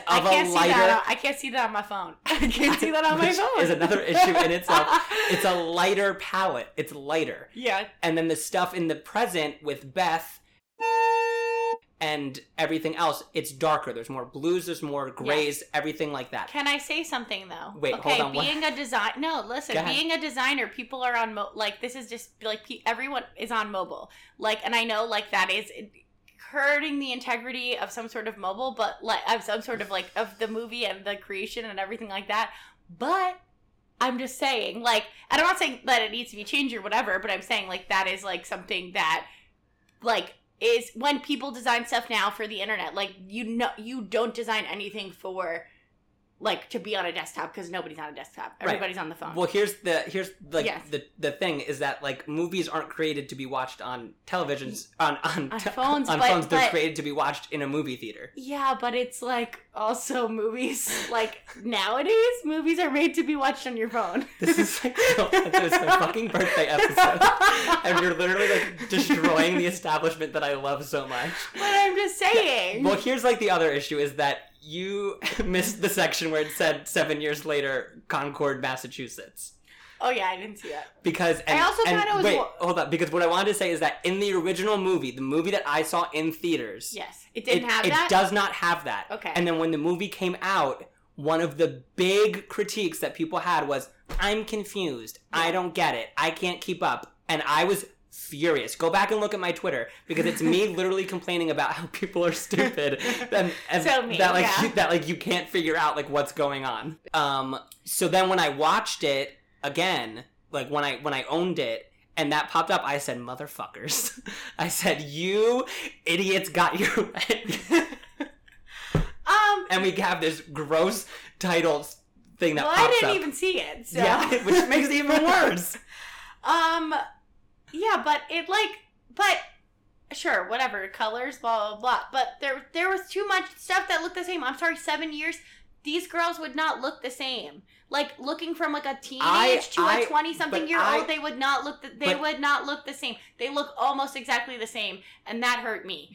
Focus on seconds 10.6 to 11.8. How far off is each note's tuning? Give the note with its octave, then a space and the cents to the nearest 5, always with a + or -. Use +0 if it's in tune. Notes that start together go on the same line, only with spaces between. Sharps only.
A#4 +0 A5 +40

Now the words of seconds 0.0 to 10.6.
of I can't a see lighter. that. On, I can't see that on my phone. I can't see that on my phone. is another issue in itself. It's a lighter palette. It's lighter. yeah. And then the stuff in the present with Beth